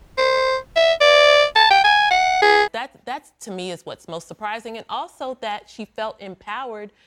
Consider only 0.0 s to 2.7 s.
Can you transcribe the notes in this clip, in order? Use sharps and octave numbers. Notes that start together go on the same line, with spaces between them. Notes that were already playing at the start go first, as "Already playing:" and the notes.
C5
E5
D5
A5
G5
G#5
F#5
G#4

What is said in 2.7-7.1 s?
That that to me is what's most surprising, and also that she felt empowered